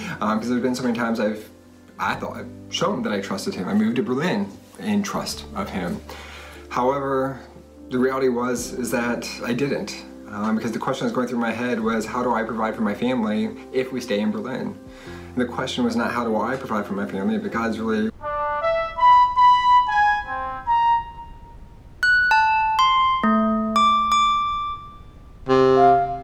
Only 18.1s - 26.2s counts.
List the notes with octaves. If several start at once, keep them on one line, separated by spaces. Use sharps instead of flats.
D4
E5
B5
B5
G#5
C4
A#5
F#6
A5
C6
A3
D6
D6
C3
F5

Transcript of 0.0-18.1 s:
um, there have been so many times I've, I thought I've shown that I trusted Him. I moved to Berlin in trust of Him. However, the reality was is that I didn't, um, because the question that was going through my head was, how do I provide for my family if we stay in Berlin? And the question was not how do I provide for my family, but God's really